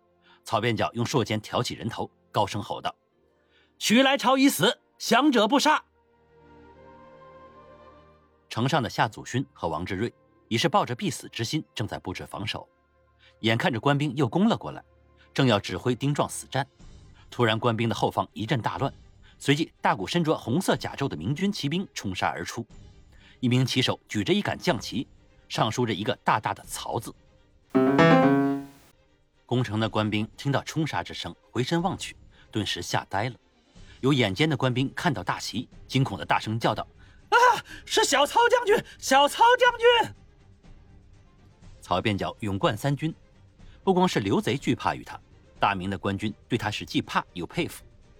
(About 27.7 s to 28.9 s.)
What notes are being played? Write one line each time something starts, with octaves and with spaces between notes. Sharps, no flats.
C3
C#3
E3
C4
C#3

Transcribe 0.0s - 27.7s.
曹变脚用槊尖挑起人头，高声吼道：“徐来朝已死，降者不杀。”城上的夏祖勋和王志瑞。已是抱着必死之心，正在布置防守。眼看着官兵又攻了过来，正要指挥丁壮死战，突然，官兵的后方一阵大乱，随即大股身着红色甲胄的明军骑兵冲杀而出。一名骑手举着一杆将旗，上书着一个大大的“曹”字。